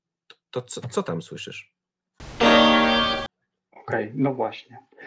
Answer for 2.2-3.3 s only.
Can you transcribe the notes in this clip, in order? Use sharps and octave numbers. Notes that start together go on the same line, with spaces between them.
D#3 A#3 D4 D#4 G4 C#5